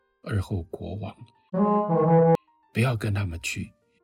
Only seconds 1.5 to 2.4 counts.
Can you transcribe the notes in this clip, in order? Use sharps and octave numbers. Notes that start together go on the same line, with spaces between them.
F#3
G#3
E3
D#3
E3
E3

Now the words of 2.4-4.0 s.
不要跟他们去。